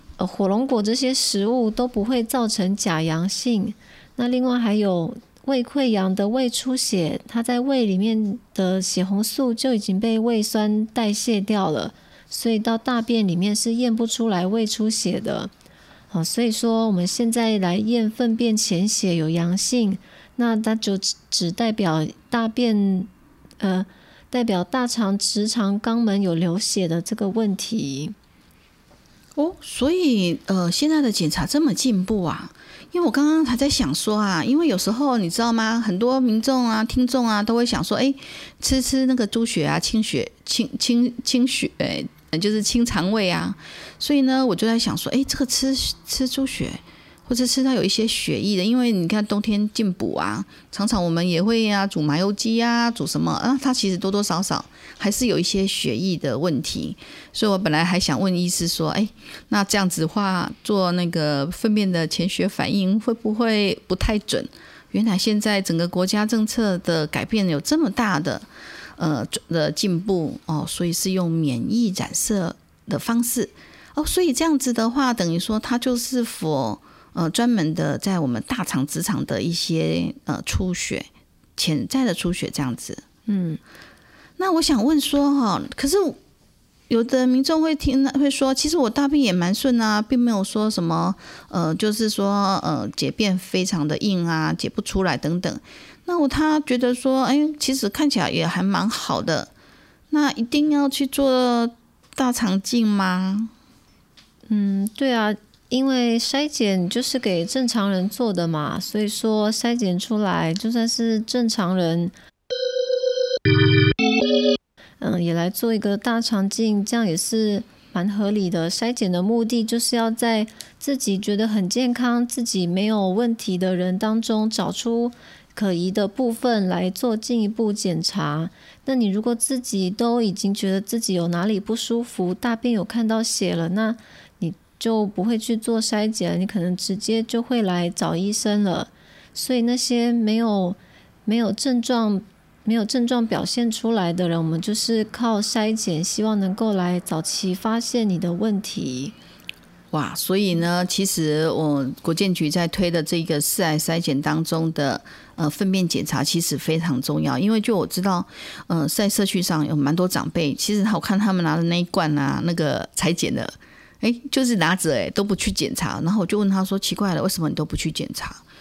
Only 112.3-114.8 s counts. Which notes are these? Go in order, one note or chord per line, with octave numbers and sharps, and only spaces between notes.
B4 C5
G#2 B2 D3 D#4 G4
A3 C4 A4 F#5
B3 G#4 C#5 D5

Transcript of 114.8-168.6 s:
嗯，也来做一个大肠镜，这样也是蛮合理的。筛检的目的就是要在自己觉得很健康、自己没有问题的人当中找出。可疑的部分来做进一步检查。那你如果自己都已经觉得自己有哪里不舒服，大便有看到血了，那你就不会去做筛检，你可能直接就会来找医生了。所以那些没有没有症状、没有症状表现出来的人，我们就是靠筛检，希望能够来早期发现你的问题。哇，所以呢，其实我国建局在推的这个四癌筛检当中的呃粪便检查，其实非常重要。因为就我知道，呃，在社区上有蛮多长辈，其实我看他们拿的那一罐啊，那个裁剪的，哎，就是拿着哎都不去检查。然后我就问他说：“奇怪了，为什么你都不去检查？”